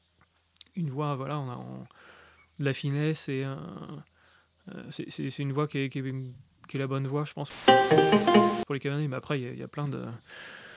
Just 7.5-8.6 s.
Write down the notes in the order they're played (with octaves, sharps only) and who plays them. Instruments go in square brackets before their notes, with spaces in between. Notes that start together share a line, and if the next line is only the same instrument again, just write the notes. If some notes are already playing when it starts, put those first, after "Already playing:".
[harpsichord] C4 [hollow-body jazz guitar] G4
[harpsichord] D#3
[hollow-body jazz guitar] G4
[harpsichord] G#3
[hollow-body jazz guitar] F4
[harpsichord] G#3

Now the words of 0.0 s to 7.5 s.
une voie, voilà, de la finesse et euh, c'est une voie qui est, la bonne voie, je pense,